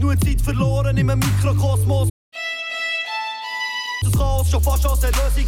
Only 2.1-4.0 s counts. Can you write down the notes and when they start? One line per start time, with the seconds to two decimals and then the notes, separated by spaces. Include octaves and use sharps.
2.34 E5
2.70 E5
3.06 A5
3.42 B5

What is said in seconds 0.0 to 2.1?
Nur Zeit verloren im Mikrokosmos,